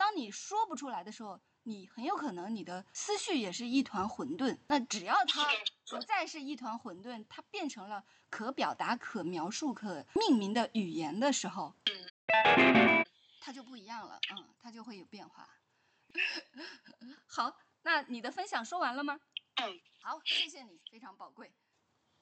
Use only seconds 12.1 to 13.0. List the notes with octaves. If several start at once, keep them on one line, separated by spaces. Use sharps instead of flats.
E5 A5
G#4 A#4 B4 D5 F#5 G#5
C4 F4 G4 G#4 E5
A3 A#3 F#4 G4 D5 F5
E4